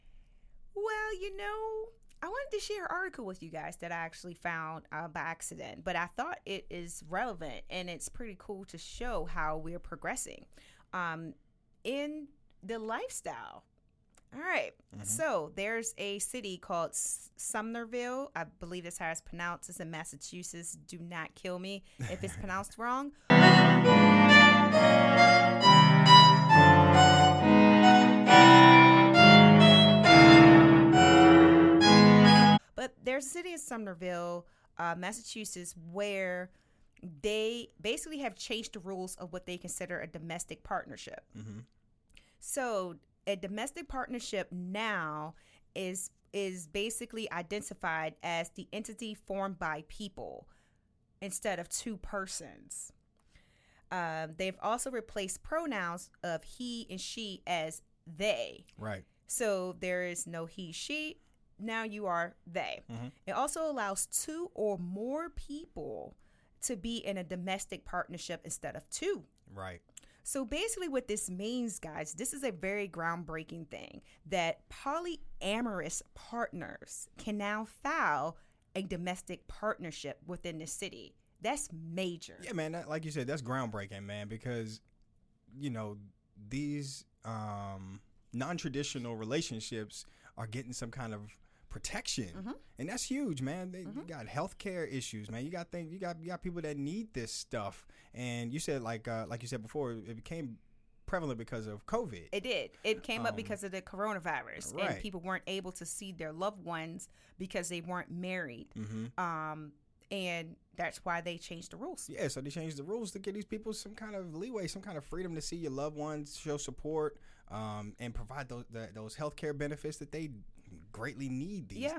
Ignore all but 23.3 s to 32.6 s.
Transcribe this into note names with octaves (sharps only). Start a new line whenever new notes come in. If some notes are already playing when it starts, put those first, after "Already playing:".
Already playing: C3 E3 G3 B3
F#4
G#2 F3 A#3 D4 B4
D5
A#2 F#3 A#3 C#4 D#5
F5
C3 D#3 G3 B5
B5
F#2 D3 F3 A5
F#5
B2 G#3 B3 D#4
F#5
C3 E3 G3 F#5
G#2 D#3 F#3 F5
E5
D2 C3 E3 G#3 F5
F2 C#3 E3 F#5
G#2 D#3 G#3 B3 G#5
G#5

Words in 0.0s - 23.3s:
Well, you know, I wanted to share an article with you guys that I actually found uh, by accident, but I thought it is relevant and it's pretty cool to show how we're progressing um, in the lifestyle. All right. So there's a city called Sumnerville. I believe that's how it's pronounced. It's in Massachusetts. Do not kill me if it's pronounced wrong.